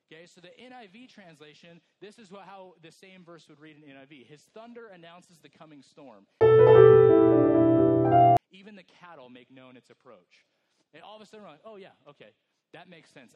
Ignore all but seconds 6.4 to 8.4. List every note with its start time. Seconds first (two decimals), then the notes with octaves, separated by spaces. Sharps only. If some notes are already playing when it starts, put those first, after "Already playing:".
6.41 B2 A4
6.58 B2 B4
6.67 A4
6.75 B2 G4
6.92 B2
7.08 B2 E4
7.26 B2
7.32 D4
7.43 B2 D4
7.54 E4
7.60 B2
7.77 B2 G4
7.94 B2
8.05 G5
8.11 B2 F5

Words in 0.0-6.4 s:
Okay, so the NIV translation, this is how the same verse would read in NIV. His thunder announces the coming storm.